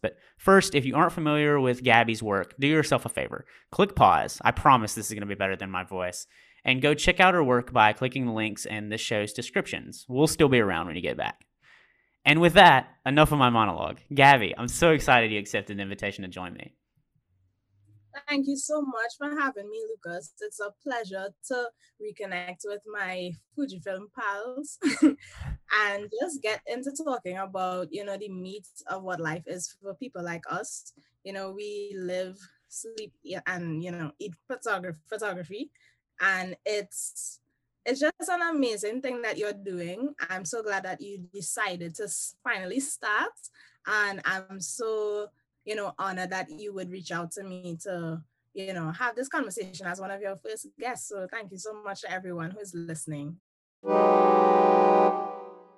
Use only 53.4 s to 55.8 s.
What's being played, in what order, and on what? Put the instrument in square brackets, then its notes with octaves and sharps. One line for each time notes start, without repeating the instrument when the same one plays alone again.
[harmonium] F#3 G#3 D#4 G4 B4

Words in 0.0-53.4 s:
But first, if you aren't familiar with Gabby's work, do yourself a favor. Click pause. I promise this is going to be better than my voice. And go check out her work by clicking the links in this show's descriptions. We'll still be around when you get back. And with that, enough of my monologue. Gabby, I'm so excited you accepted the invitation to join me. Thank you so much for having me, Lucas. It's a pleasure to reconnect with my Fujifilm pals and just get into talking about, you know, the meat of what life is for people like us. You know, we live, sleep, and you know, eat photography, photography, and it's it's just an amazing thing that you're doing. I'm so glad that you decided to finally start, and I'm so you know, honored that you would reach out to me to, you know, have this conversation as one of your first guests. So thank you so much to everyone who is listening.